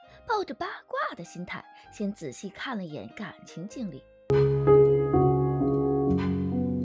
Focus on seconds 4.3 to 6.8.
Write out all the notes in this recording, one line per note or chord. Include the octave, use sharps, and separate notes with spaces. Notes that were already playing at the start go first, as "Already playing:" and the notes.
Already playing: C#2 G#4
C#3 G#4
C#2 F#4
C#3
F#2
B3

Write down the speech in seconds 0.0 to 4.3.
抱着八卦的心态，先仔细看了眼感情经历，